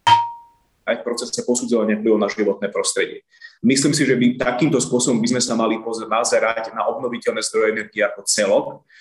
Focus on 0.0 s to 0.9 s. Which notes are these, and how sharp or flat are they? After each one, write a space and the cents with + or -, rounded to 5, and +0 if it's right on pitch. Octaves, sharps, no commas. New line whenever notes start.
A#5 +10